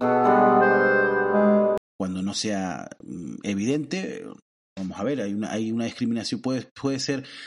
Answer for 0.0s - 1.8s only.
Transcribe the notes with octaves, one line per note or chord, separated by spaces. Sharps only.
B2 B3 G#4 A4
D3 G3 G#3
C5
G#3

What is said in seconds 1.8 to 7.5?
cuando no sea mm, evidente. Vamos a ver, hay una, hay una discriminación, puede, puede ser